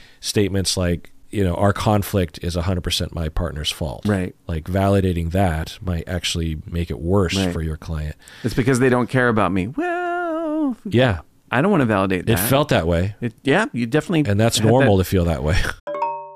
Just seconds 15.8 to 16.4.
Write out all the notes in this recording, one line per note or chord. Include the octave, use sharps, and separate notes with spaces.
D5
G4
A#5